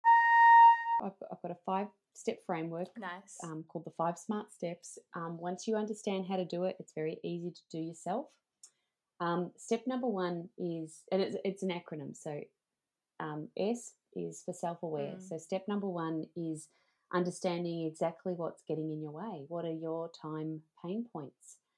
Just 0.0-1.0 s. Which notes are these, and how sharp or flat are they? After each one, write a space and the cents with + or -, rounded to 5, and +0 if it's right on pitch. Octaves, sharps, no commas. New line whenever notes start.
A#5 -5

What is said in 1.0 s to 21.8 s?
I've, I've got a five step framework Nice. um, called the Five Smart Steps. Um, once you understand how to do it, it's very easy to do yourself. Um, step number one is, and it's, it's an acronym. So um, S is for self aware. Mm. So step number one is understanding exactly what's getting in your way. What are your time pain points?